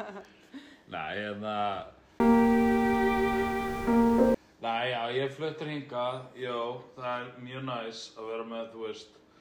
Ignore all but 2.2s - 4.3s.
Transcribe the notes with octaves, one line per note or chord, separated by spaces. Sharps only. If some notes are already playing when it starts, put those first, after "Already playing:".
Already playing: A#3 G4
A#3
C4